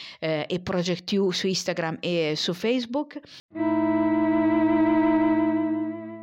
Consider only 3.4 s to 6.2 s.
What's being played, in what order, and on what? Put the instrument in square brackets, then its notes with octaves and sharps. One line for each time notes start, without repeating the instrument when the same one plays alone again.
[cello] A2 E4 [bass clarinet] D#4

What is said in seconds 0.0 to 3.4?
eh, e Project U su Instagram e su Facebook.